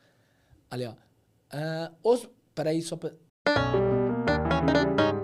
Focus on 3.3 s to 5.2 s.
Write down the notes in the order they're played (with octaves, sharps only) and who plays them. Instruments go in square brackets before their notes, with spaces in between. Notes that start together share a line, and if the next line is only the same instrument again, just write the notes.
[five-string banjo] D4
[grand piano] B1 [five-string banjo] C#4
[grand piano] G3
B2
A#3
[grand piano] D#2 [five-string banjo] D4
[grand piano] E3
[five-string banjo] C#4
[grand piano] C#3
[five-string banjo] D#4
D4
[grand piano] G3
[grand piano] G#2 [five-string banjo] C#4 D#4